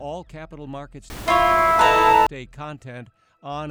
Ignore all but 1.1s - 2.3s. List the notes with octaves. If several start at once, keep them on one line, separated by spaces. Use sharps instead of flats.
E4 F4 C#5
A4 B4 D#5 A5 A#5